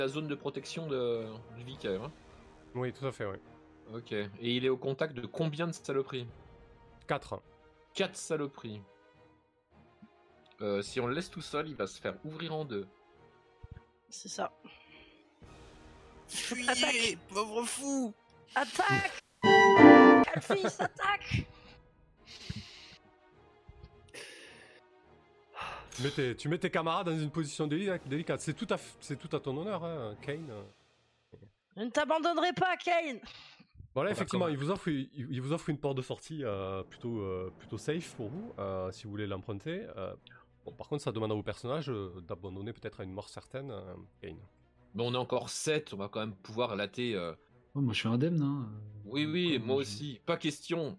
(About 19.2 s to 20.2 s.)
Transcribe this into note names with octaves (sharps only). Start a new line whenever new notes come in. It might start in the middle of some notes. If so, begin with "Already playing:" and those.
A3 G4 B5
A#3 C4 D4 F4 A4 B4 D5 B6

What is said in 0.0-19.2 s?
la zone de protection de... du vicaire. hein. Oui, tout à fait, oui. Ok. Et il est au contact de combien de saloperies? 4. 4 saloperies. Euh, si on le laisse tout seul, il va se faire ouvrir en deux. C'est ça. Fuyez, pauvre fou Attaque,